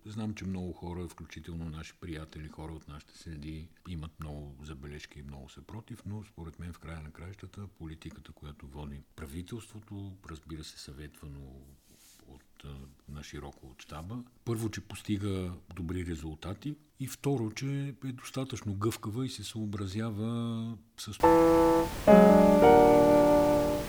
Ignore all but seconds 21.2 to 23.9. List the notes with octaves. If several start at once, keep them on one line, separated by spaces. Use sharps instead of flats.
E3 A5
C#3 F#3 G#3
D4
D#1 A#4 F#5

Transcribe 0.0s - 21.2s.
Знам, че много хора, включително наши приятели, хора от нашите среди, имат много забележки и много са против, но според мен в края на краищата политиката, която води правителството, разбира се, съветвано от, на широко от щаба. Първо, че постига добри резултати и второ, че е достатъчно гъвкава и се съобразява с